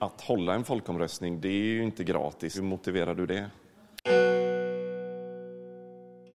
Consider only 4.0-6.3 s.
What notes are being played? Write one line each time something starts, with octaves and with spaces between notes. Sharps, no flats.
B2 F#3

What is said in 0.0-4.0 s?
Men att hålla en folkomröstning, det är ju inte gratis. Hur motiverar du det?